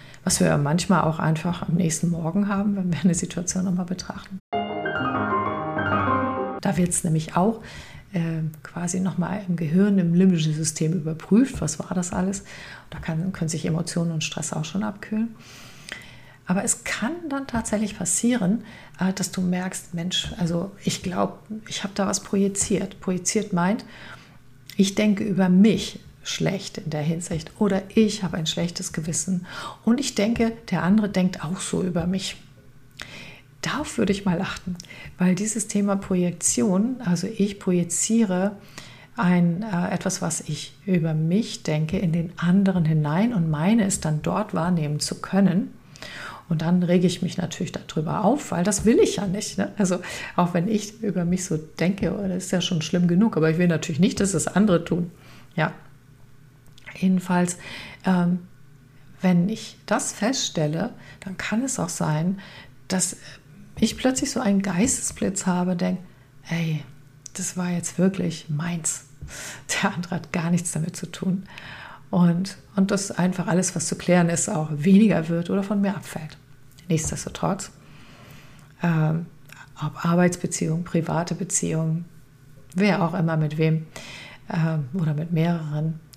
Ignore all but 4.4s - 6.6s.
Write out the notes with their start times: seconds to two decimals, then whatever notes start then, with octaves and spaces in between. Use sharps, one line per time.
4.53 G#3 F5
4.69 D#3
4.84 G3 G6
4.95 C3 F6
5.05 D#6
5.15 G#2 C#6
5.30 G3 C6
5.46 D#3 C#6
5.61 D#3
5.77 G2 G6
5.86 F6
5.92 G2 D#6
5.99 C#6
6.07 C4 C6
6.22 C4
6.37 G3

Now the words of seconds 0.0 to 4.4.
was wir manchmal auch einfach am nächsten Morgen haben, wenn wir eine Situation nochmal betrachten.